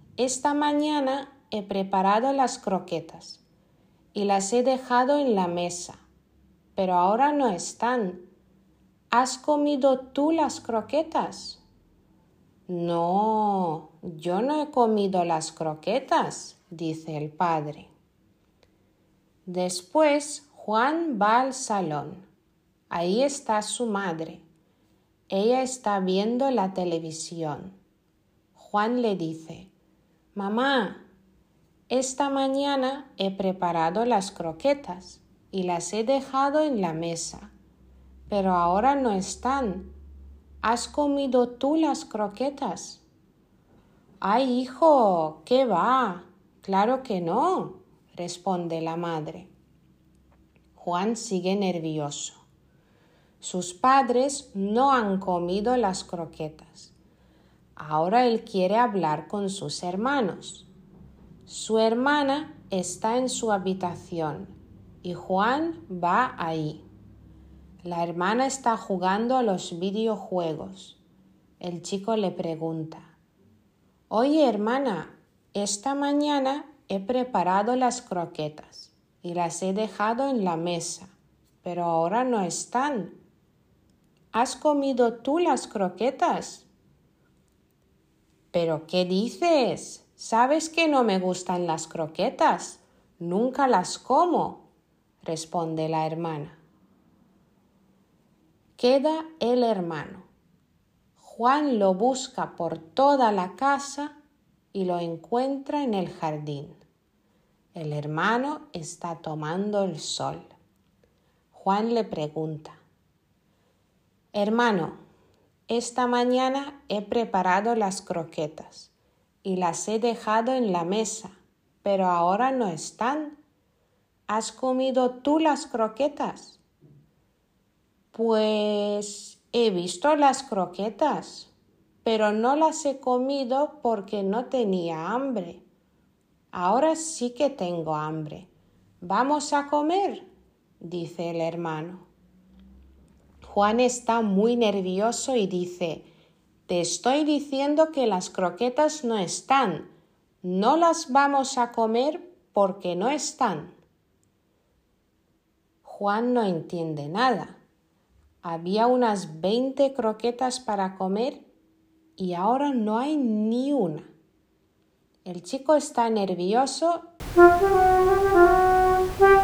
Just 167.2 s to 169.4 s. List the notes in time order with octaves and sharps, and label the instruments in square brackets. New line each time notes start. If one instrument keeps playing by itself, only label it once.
[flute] F4
G4
F#4
F#4
G4
G4
F4
F#4
G4